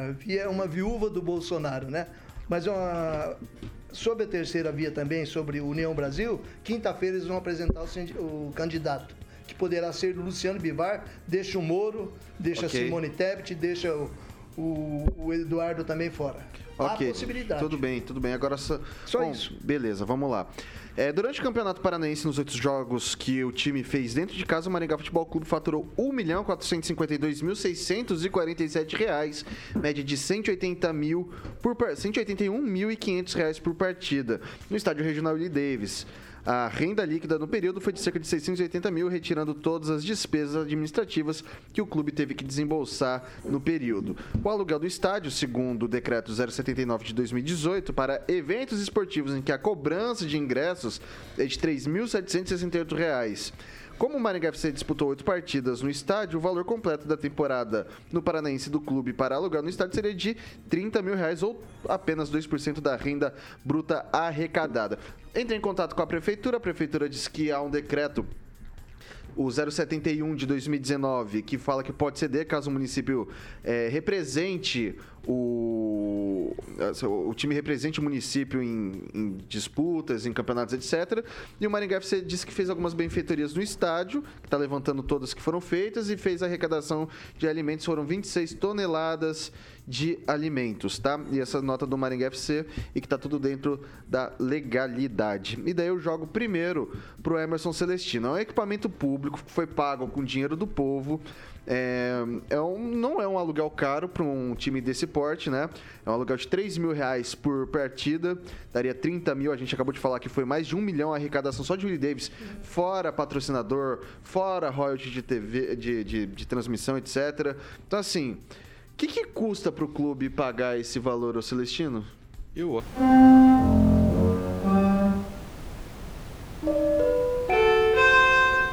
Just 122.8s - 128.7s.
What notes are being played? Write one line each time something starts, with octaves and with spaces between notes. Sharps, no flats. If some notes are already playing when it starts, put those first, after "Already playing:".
C4
F1
F#2
G3
D#4 D5
B4
F#4 A4 F#5 D7
C5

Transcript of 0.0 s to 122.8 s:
a via é uma viúva do Bolsonaro, né? Mas uma- sobre a terceira via também, sobre União Brasil, quinta-feira eles vão apresentar o, o candidato. Que poderá ser Luciano Bivar, deixa o Moro, deixa Ok. a Simone Tebet, deixa o, o- o Eduardo também fora. Ok, possibilidade. tudo bem, tudo bem. Agora só, Só Bom, isso. Beleza, vamos lá. É, durante o Campeonato Paranaense, nos oito jogos que o time fez dentro de casa, o Maringá Futebol Clube faturou 1.452.647 reais, média de 180 mil por par- 181.500 reais por partida, no estádio regional Willie Davis. A renda líquida no período foi de cerca de 680 mil, retirando todas as despesas administrativas que o clube teve que desembolsar no período. O aluguel do estádio, segundo o decreto 079 de 2018, para eventos esportivos em que a cobrança de ingressos é de 3.768 reais. Como o Maringá FC disputou oito partidas no estádio, o valor completo da temporada no Paranaense do clube para alugar no estádio seria de 30 mil reais ou apenas 2% da renda bruta arrecadada. Entre em contato com a prefeitura, a prefeitura diz que há um decreto o 071 de 2019, que fala que pode ceder caso o município eh, represente o, o time represente o município em, em disputas, em campeonatos, etc. E o Maringá FC disse que fez algumas benfeitorias no estádio, que está levantando todas que foram feitas, e fez arrecadação de alimentos, foram 26 toneladas de alimentos, tá? E essa nota do Maringá FC e que tá tudo dentro da legalidade. E daí eu jogo primeiro pro Emerson Celestino. É um equipamento público que foi pago com dinheiro do povo. É, é um, não é um aluguel caro para um time desse porte, né? É um aluguel de 3 mil reais por partida, daria 30 mil. A gente acabou de falar que foi mais de um milhão a arrecadação só de Willie Davis, fora patrocinador, fora royalty de TV, de, de, de transmissão, etc. Então, assim, o que, que custa para o clube pagar esse valor, ô Celestino? Eu